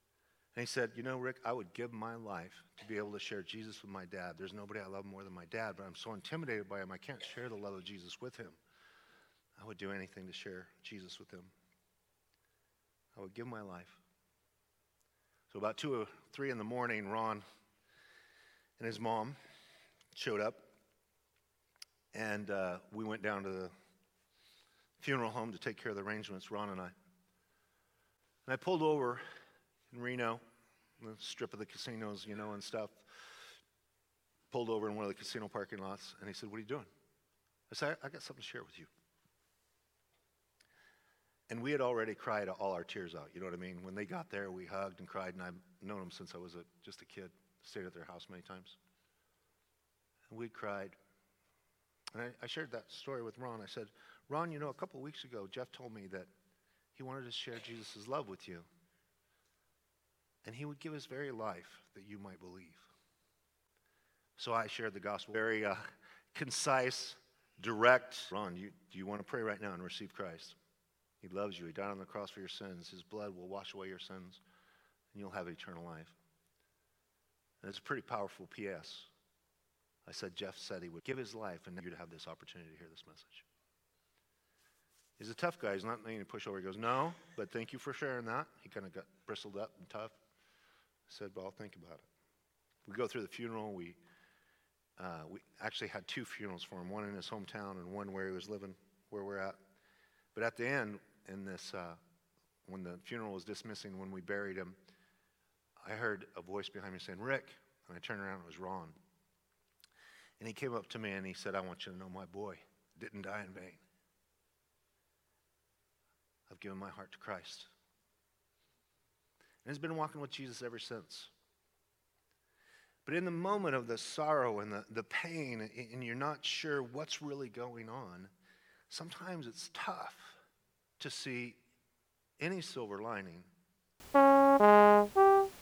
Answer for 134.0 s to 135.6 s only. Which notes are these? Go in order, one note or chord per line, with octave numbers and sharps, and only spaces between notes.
C#4
G#3
G4